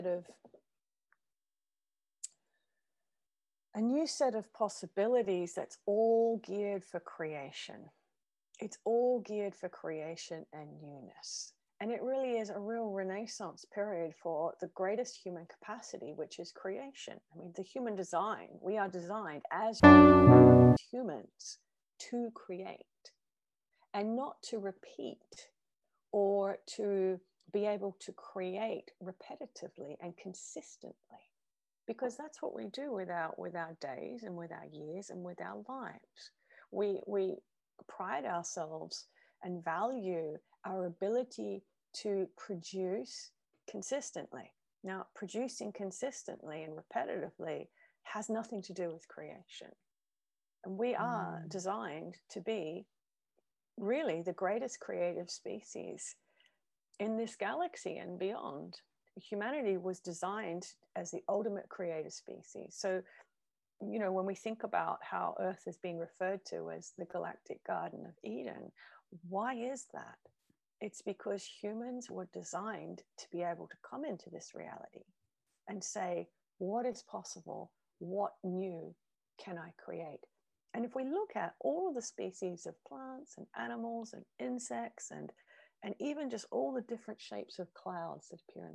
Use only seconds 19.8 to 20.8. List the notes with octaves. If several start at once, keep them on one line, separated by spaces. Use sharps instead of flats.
F#2 D4
B2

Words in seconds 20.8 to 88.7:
humans to create and not to repeat or to be able to create repetitively and consistently. Because that's what we do with our with our days and with our years and with our lives. We we pride ourselves and value our ability to produce consistently. Now producing consistently and repetitively has nothing to do with creation. And we are mm. designed to be really the greatest creative species in this galaxy and beyond. Humanity was designed as the ultimate creative species. So, you know, when we think about how Earth is being referred to as the galactic Garden of Eden, why is that? It's because humans were designed to be able to come into this reality and say, what is possible? What new can I create? And if we look at all of the species of plants and animals and insects and, and even just all the different shapes of clouds that appear in